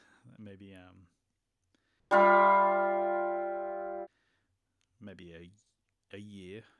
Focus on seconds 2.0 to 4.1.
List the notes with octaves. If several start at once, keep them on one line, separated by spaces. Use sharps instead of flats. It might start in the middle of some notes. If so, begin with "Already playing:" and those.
G3 F4 E5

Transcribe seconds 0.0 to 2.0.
maybe um